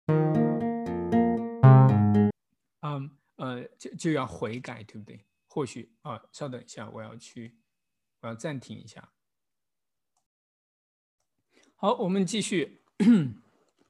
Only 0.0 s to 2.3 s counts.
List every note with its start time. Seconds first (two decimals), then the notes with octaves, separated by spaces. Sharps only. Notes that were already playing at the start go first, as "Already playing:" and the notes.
0.08 D#3 F3
0.35 A#3
0.60 A#3
0.86 F2
1.12 A#3
1.37 A#3
1.63 C3 G#3
1.89 G#2
2.14 G#3